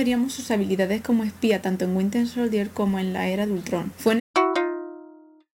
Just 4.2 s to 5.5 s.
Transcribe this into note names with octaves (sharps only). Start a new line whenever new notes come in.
E4 F#4
D#4 F4